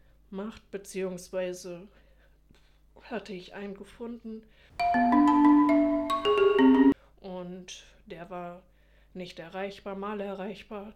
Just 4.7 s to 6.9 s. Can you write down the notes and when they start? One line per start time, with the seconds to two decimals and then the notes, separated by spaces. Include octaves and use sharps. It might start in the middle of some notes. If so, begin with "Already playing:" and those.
4.80 F5
4.94 B3
5.12 D4
5.28 A5
5.45 D4
5.69 E5
6.10 C#6
6.25 G#4
6.38 G4
6.59 C4
6.75 C#4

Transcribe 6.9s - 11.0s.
und der war nicht erreichbar, mal erreichbar.